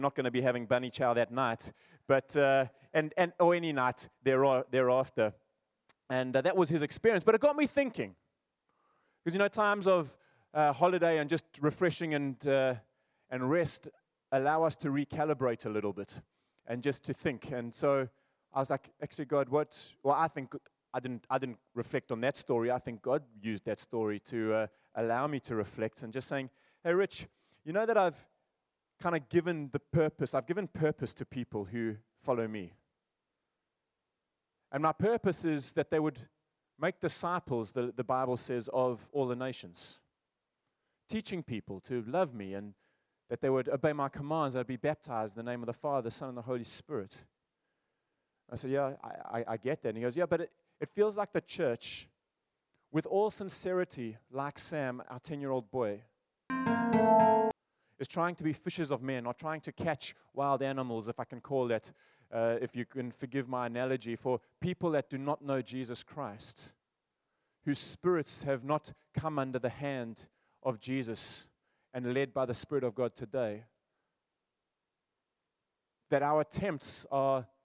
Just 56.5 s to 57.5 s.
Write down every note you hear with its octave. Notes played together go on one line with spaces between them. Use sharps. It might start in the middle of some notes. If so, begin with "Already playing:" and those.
Already playing: C4
A#3
A3
A#3